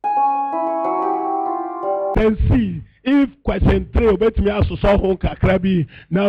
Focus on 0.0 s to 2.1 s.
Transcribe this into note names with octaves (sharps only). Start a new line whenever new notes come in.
G#5
C#4
E4
C#6
F#3
G4
F4
G3